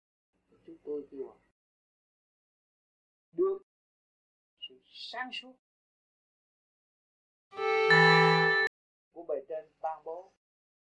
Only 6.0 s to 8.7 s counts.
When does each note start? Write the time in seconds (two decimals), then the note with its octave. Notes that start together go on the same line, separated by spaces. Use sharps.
7.55 G4 A4
7.90 E3 A6